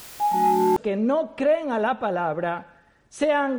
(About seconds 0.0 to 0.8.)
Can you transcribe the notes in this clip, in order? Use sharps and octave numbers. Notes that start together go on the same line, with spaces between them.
G#5
F#3 A3 D4 F#4 A5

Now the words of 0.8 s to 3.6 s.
que no creen a la palabra sean